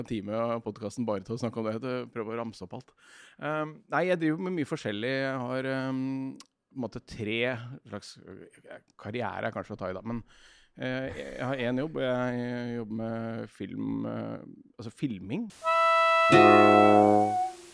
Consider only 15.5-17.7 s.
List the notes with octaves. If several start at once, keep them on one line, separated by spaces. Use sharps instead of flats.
E5 B5
G#2 F4 F#4 D#5 F#5